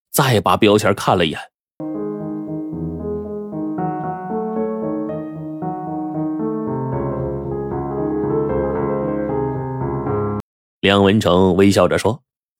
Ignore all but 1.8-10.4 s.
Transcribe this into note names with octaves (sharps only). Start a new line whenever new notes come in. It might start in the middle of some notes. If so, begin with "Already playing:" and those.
Already playing: D#3 C5
G#3
D#3
D#3
E2
G#3
G#3
D#3
F#3
F#3
A3
A3 C#5
D#3 C#5
D#3 D#5
D#3
F#3
D#3
D#3
A3
C3
C#2 C#5
C5
C#2
C#2
G#4
C#2 F#4
G#4
D#3
G#4
C#2
A4
C#2 C5
G#4
A4
C#2
C5
D#3
C5
C3 G#4
C3
C#2
G#2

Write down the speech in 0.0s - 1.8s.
再把标签看了一眼。